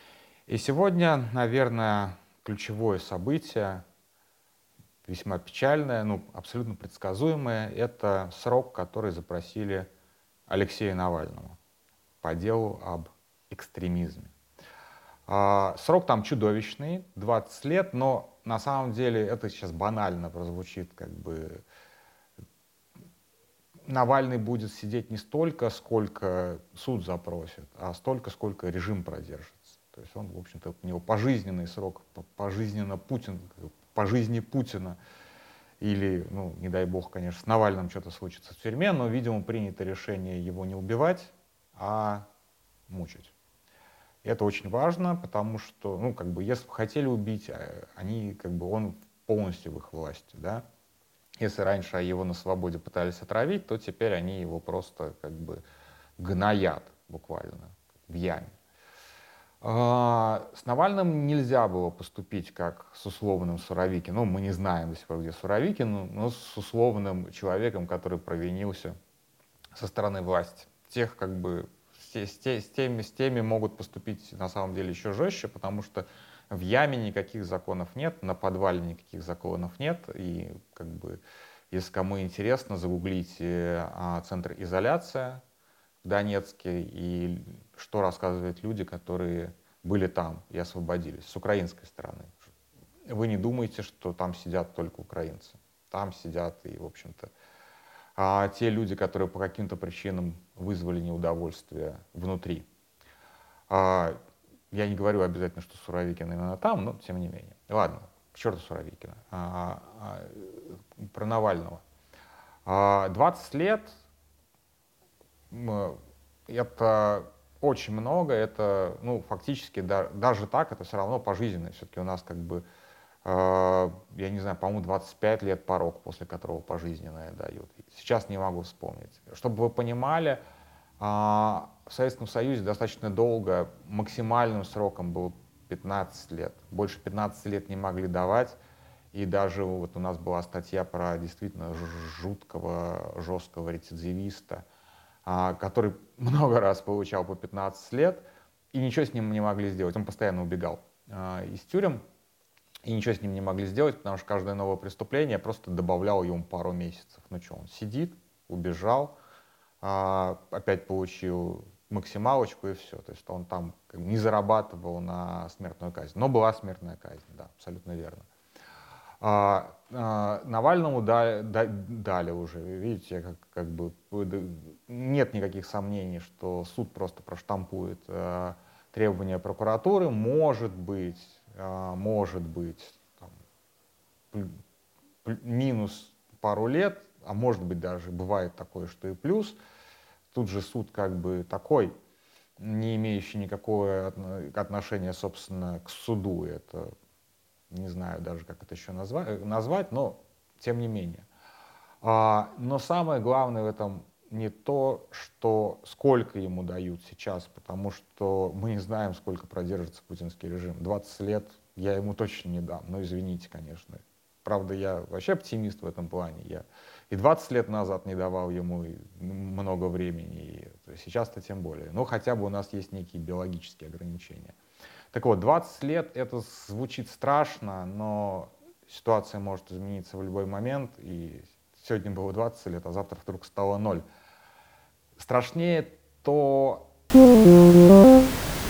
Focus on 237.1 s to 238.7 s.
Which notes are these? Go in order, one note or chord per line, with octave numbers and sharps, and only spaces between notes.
C4
B3
A3
F3
F3
G3
C4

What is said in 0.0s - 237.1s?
И сегодня, наверное, ключевое событие, весьма печальное, ну, абсолютно предсказуемое, это срок, который запросили Алексея Навального по делу об экстремизме. А, срок там чудовищный, 20 лет, но на самом деле это сейчас банально прозвучит, как бы Навальный будет сидеть не столько, сколько суд запросит, а столько, сколько режим продержится. То есть он, в общем-то, у него пожизненный срок, пожизненно Путин, по жизни Путина. Или, ну, не дай бог, конечно, с Навальным что-то случится в тюрьме, но, видимо, принято решение его не убивать, а мучить. И это очень важно, потому что, ну, как бы, если бы хотели убить, а, они, как бы, он полностью в их власти, да. Если раньше его на свободе пытались отравить, то теперь они его просто как бы гноят буквально в яме. А, с Навальным нельзя было поступить как с условным Суровикиным. Ну, мы не знаем до сих пор, где Суровикин, но с условным человеком, который провинился со стороны власти. Тех как бы с, с, с, теми, с теми могут поступить на самом деле еще жестче, потому что в яме никаких законов нет, на подвале никаких законов нет. И как бы, если кому интересно, загуглите а, центр изоляция в Донецке и что рассказывают люди, которые были там и освободились с украинской стороны. Вы не думаете, что там сидят только украинцы. Там сидят и, в общем-то, а те люди, которые по каким-то причинам вызвали неудовольствие внутри. А, я не говорю обязательно, что Суровикин именно там, но тем не менее. Ладно, к черту Суровикина. А, а, про Навального. А, 20 лет это очень много, это, ну, фактически да, даже так, это все равно пожизненно. Все-таки у нас как бы, э, я не знаю, по-моему, 25 лет порог, после которого пожизненное дают. Сейчас не могу вспомнить. Чтобы вы понимали, а, в Советском Союзе достаточно долго максимальным сроком был 15 лет. Больше 15 лет не могли давать. И даже вот у нас была статья про действительно жуткого, жесткого рецидивиста, а, который много раз получал по 15 лет, и ничего с ним не могли сделать. Он постоянно убегал а, из тюрем, и ничего с ним не могли сделать, потому что каждое новое преступление просто добавляло ему пару месяцев. Ну что, он сидит, убежал, а, опять получил максималочку и все. То есть он там не зарабатывал на смертную казнь. Но была смертная казнь, да, абсолютно верно. А, а, Навальному дали, дали уже, видите, как, как бы нет никаких сомнений, что суд просто проштампует а, требования прокуратуры. Может быть, а, может быть, там, минус пару лет, а может быть даже бывает такое, что и плюс– Тут же суд как бы такой, не имеющий никакого отношения, собственно, к суду. Это не знаю даже, как это еще назвать, назвать но тем не менее. А, но самое главное в этом не то, что сколько ему дают сейчас, потому что мы не знаем, сколько продержится путинский режим. 20 лет я ему точно не дам, но извините, конечно. Правда, я вообще оптимист в этом плане. Я и 20 лет назад не давал ему много времени, и сейчас-то тем более. Но хотя бы у нас есть некие биологические ограничения. Так вот, 20 лет это звучит страшно, но ситуация может измениться в любой момент, и сегодня было 20 лет, а завтра вдруг стало 0. Страшнее то,